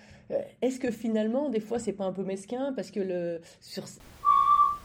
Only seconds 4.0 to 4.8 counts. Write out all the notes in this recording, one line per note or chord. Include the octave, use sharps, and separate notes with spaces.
C#6 D6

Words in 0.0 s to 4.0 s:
euh, est-ce que finalement, des fois, c'est pas un peu mesquin Parce que le, sur,